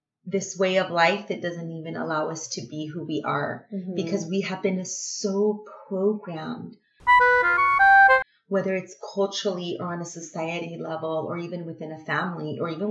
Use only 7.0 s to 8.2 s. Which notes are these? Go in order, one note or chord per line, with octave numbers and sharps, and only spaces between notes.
B5
B4
F4
C#6
G5
C5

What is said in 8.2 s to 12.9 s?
whether it's culturally or on a society level, or even within a family, or even